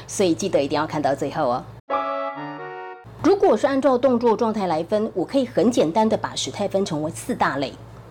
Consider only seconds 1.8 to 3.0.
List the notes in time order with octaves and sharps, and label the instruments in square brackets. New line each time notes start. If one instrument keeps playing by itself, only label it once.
[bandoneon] C#4 E5 [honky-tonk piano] C#5 G#5 D6
[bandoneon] D3 D4 A#5
F#4 A#4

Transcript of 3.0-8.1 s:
如果是按照动作状态来分，我可以很简单的把时态分成为四大类。